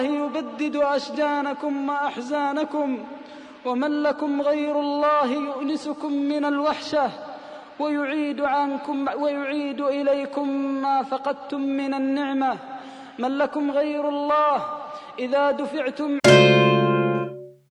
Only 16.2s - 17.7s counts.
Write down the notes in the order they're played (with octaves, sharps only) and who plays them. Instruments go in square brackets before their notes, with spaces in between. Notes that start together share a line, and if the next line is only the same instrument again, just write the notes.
[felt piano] C#3 G#3 A3 [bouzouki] F4 C5 [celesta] F#4 D5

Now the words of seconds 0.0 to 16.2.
يبدد أشجانكم وأحزانكم ومن لكم غير الله يؤنسكم من الوحشة ويعيد عنكم ويعيد إليكم ما فقدتم من النعمة من لكم غير الله إذا دفعتم